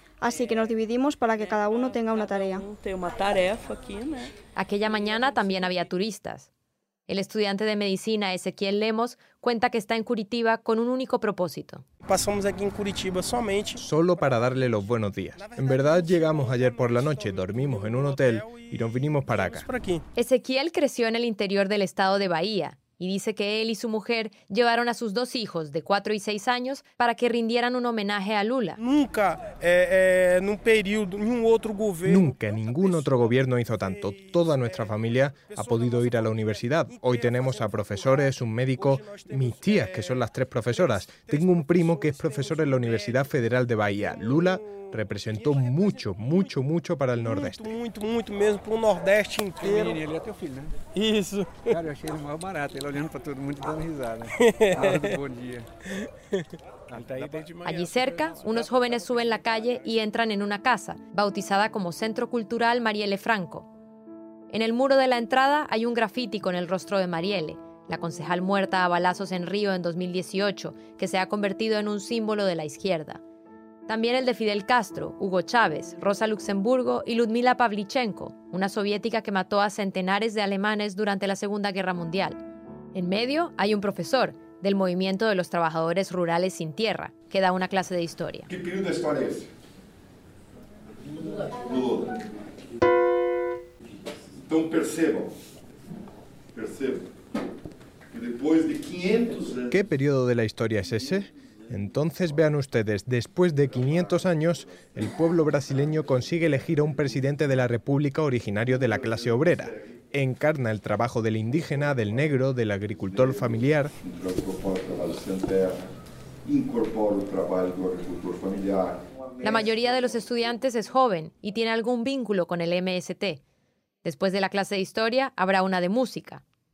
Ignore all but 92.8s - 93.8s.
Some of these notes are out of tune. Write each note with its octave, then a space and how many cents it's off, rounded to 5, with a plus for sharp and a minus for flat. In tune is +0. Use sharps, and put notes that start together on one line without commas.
F4 +20 B4 +10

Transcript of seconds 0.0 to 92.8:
Así que nos dividimos para que cada uno tenga una tarea. Aquella mañana también había turistas. El estudiante de medicina Ezequiel Lemos cuenta que está en Curitiba con un único propósito. Pasamos aquí en Curitiba solamente. Solo para darle los buenos días. En verdad llegamos ayer por la noche, dormimos en un hotel y nos vinimos para acá. Ezequiel creció en el interior del estado de Bahía y dice que él y su mujer llevaron a sus dos hijos de 4 y 6 años para que rindieran un homenaje a Lula. Nunca, eh, en un periodo, ningún otro gobierno. Nunca, ningún otro gobierno hizo tanto. Toda nuestra familia ha podido ir a la universidad. Hoy tenemos a profesores, un médico, mis tías, que son las tres profesoras. Tengo un primo que es profesor en la Universidad Federal de Bahía. Lula representó mucho, mucho, mucho para el Nordeste. Mucho, mucho, mesmo para el Nordeste inteiro. Ele é teu filho, né? Isso. Cara, eu achei ele mais barato, ele olhando para todo mundo e dando risada. bom día. Allí cerca, unos jóvenes suben la calle y entran en una casa, bautizada como Centro Cultural Marielle Franco. En el muro de la entrada hay un grafiti con el rostro de Marielle, la concejal muerta a balazos en Río en 2018, que se ha convertido en un símbolo de la izquierda. También el de Fidel Castro, Hugo Chávez, Rosa Luxemburgo y Ludmila Pavlichenko, una soviética que mató a centenares de alemanes durante la Segunda Guerra Mundial. En medio hay un profesor del movimiento de los trabajadores rurales sin tierra, que da una clase de historia. ¿Qué periodo de historia es? Lula.